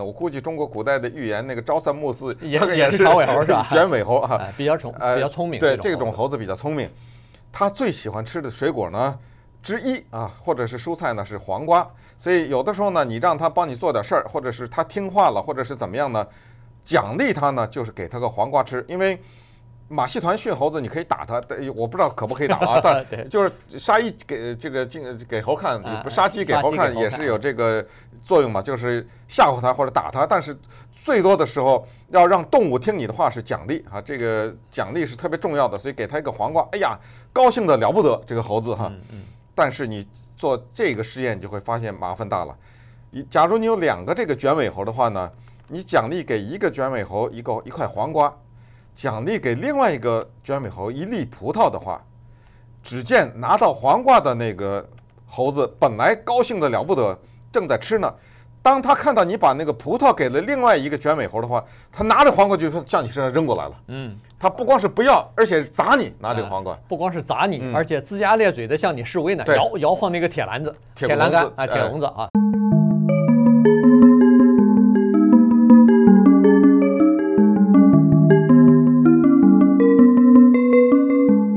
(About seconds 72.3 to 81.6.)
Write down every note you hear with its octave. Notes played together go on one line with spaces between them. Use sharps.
G#3
G#3
D#3
D#3
C#5
A#3
A#3
G#4
B3
B3
G4
B3
G#3
G#3
G4
D#4
A#3
A#3
A#3
G4
G3
C#4
G#4
C#4
C#5
D#4
G4
G#3
G3
C#4
D#3
D#3
G4
B3
B3
B3
E4
C#4
G3
C#4
A#4
B3
B3
B3
B4
B4
C#4
B4
G#3